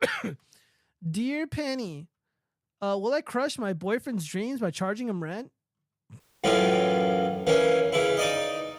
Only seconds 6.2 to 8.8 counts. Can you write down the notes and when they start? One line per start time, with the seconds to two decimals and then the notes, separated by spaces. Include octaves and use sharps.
6.44 F#2 A2 E3 C#4 F4
7.47 E3 A#3 C#4
7.93 C#3 E3 E4
8.17 D#4 D5 D#5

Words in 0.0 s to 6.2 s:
dear Penny, uh, will I crush my boyfriend's dreams by charging him rent?